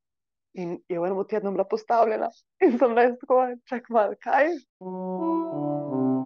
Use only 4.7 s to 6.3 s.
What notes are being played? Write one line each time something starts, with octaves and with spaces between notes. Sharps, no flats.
F#3
E4
D3
C3